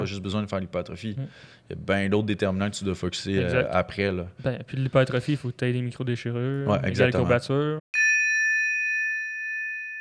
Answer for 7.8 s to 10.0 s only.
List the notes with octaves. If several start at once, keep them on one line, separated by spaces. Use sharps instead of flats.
A6 D#7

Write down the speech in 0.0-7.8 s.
juste besoin de faire l'hypertrophie. Mm. Il y a bien d'autres déterminants que tu dois focuser euh, après. Là. ben, puis l'hypertrophie, il faut que tu aies des micro-déchirures, Ouais, des courbatures.